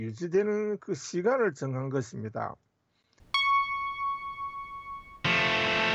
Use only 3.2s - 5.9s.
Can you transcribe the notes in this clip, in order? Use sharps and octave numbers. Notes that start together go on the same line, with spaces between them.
C#6
F3 A3